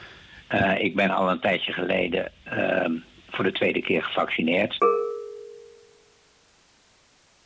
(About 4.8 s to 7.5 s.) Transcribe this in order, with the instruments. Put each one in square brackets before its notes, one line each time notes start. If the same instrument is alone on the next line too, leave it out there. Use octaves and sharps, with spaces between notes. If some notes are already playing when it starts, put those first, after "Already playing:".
[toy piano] G#4 A#4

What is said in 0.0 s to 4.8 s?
Uh, ik ben al een tijdje geleden uh, voor de tweede keer gevaccineerd.